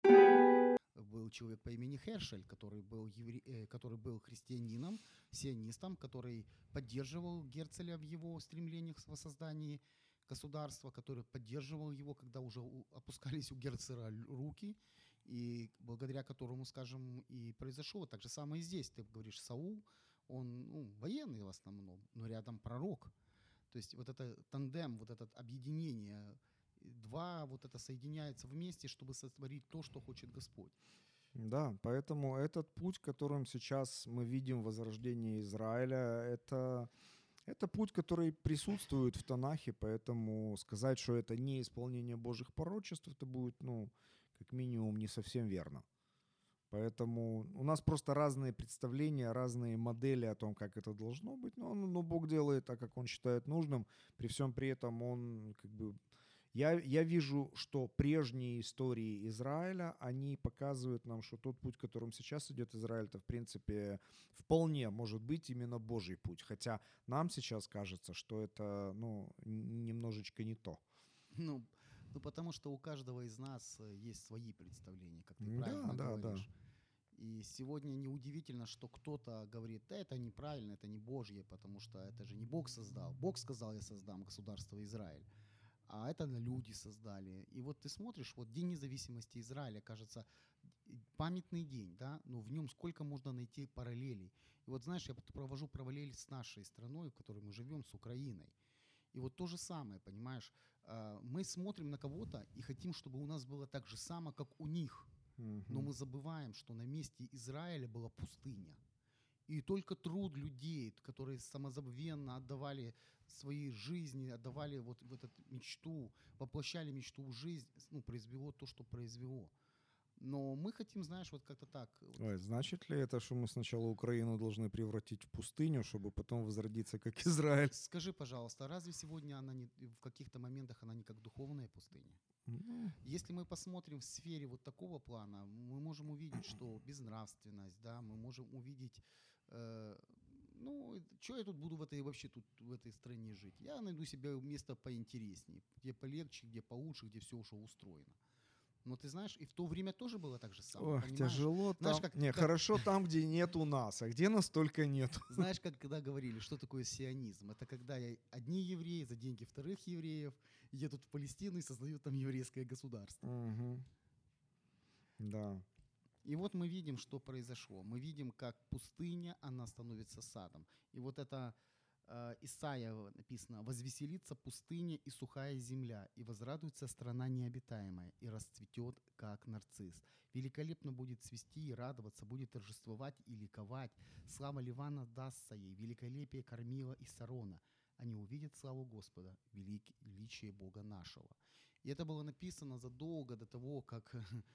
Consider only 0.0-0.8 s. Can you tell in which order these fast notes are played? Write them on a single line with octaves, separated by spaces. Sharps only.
G4 B3 G#4 B4